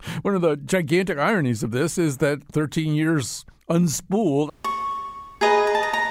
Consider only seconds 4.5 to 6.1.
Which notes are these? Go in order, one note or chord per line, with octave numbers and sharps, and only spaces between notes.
C#6
G#4 B4 D#5 A#5
A#5
A5
A#5
A#5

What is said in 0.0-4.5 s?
one of the gigantic ironies of this is that 13 years unspooled.